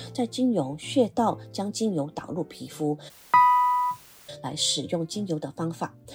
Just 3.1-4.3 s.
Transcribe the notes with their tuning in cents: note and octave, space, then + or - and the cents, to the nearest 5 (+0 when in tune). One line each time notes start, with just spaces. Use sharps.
B5 +0 D#6 +0